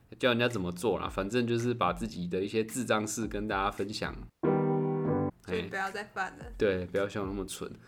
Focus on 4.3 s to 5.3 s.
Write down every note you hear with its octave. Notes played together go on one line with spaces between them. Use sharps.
D#3 G3 B3
G2 D3 G3 B3